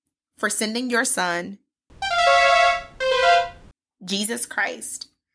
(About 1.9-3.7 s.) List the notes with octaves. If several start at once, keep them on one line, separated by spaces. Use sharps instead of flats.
G5
F5
E5
C#5
C5
B4
F5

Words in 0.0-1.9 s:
for sending your son,